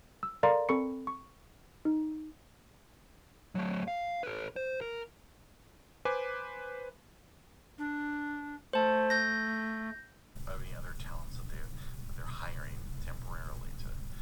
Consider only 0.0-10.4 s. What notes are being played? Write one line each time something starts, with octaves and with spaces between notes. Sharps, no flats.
E6
A4 A#4 D5 F5 A#5 C6
C4 A4 B5 C#6 C#7
C#6
D#4
F#3 A3
F5
A4 B4
C5
A#4
B4 C5 G#5 D6
D4
A3 C5 A5
G6 A#6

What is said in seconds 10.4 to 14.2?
any other talents that they that they're hiring temporarily to